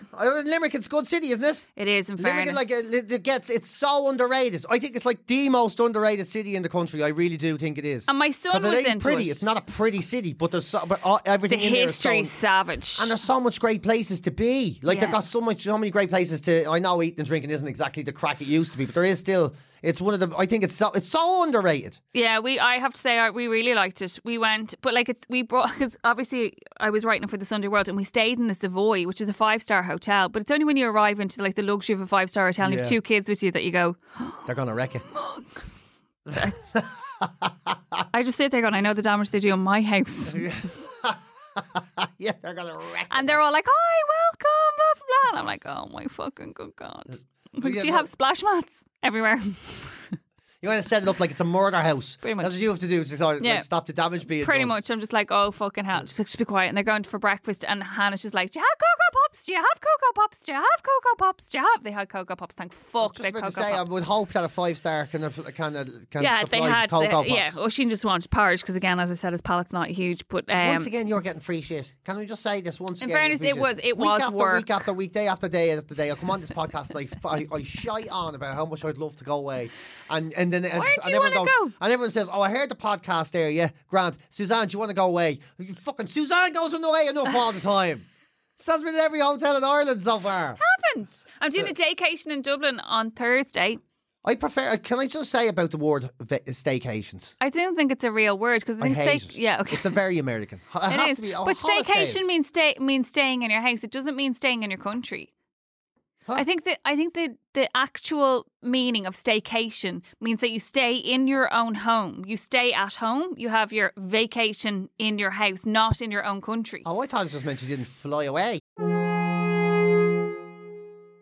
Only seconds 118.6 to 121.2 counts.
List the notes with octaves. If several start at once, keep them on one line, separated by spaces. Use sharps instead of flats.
F3 G#4